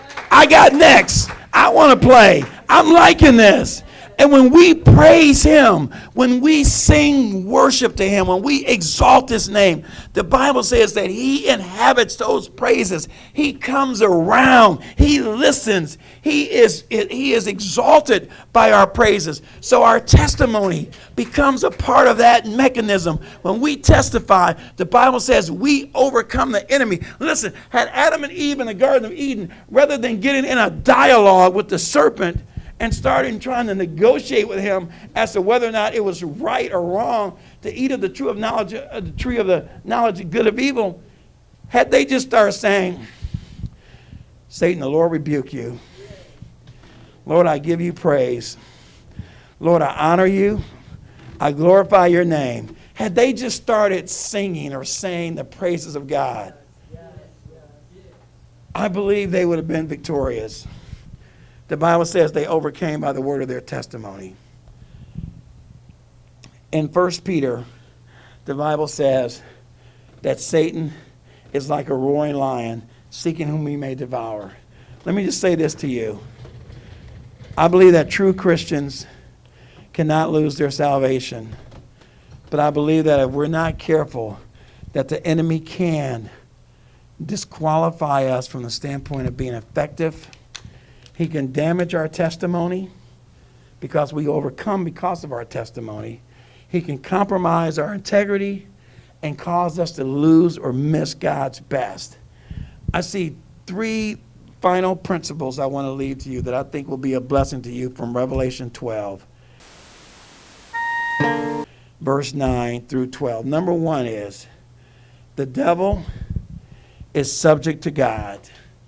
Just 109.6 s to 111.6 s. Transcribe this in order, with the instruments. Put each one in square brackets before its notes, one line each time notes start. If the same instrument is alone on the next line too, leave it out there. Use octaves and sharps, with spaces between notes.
[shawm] A#5
[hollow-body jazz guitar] D3 A#3